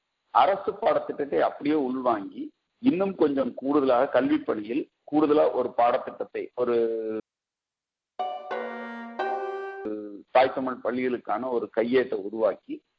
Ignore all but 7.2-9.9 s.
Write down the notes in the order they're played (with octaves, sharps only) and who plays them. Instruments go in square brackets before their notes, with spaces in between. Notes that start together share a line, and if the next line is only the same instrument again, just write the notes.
[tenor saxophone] D5 [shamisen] F#5
[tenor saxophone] A#3 [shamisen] B4 C#5
[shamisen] F#4 C5 G5 [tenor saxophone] G4